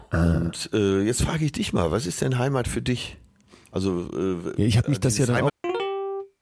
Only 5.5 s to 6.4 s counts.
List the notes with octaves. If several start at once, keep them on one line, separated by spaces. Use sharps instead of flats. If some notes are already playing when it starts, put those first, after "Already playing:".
F4
F#4
A#4
G4